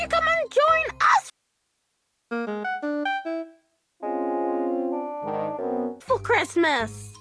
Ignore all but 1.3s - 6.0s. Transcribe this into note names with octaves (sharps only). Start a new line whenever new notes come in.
A#3
G#3
F#5
D4
G5
E4
G#3 C4 C#4 F4
D4
G#2 D#3
F#2 B3 C4